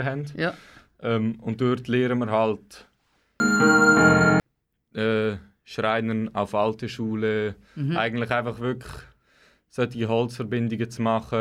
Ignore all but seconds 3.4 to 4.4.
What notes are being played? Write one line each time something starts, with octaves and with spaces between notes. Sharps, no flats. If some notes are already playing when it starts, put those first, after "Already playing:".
Already playing: D#2 G#3 F6
D#3
F1